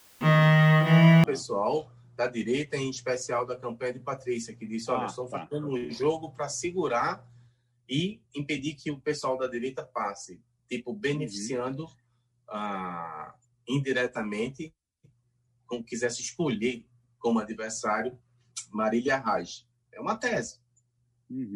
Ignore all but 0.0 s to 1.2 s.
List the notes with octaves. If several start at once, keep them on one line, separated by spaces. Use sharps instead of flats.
D#3
E3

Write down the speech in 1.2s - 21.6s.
pessoal da direita, em especial da campanha de Patrícia, que disse, olha, ah, estão tá. fazendo um jogo para segurar e impedir que o pessoal da direita passe, tipo, beneficiando uhum. ah, indiretamente, como quisesse escolher como adversário Marília Raj. É uma tese. Uhum.